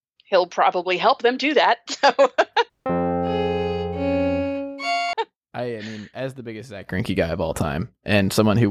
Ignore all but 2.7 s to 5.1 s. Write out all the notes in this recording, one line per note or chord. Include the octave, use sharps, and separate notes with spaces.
F2 C4
G#4
C#4
F5 C#6